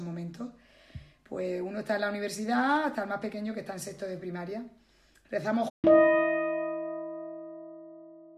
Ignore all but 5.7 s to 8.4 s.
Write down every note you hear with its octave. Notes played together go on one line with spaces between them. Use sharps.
E4 D#5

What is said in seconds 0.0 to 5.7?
momentos. Pues uno está en la universidad, hasta el más pequeño que está en sexto de primaria. Rezamos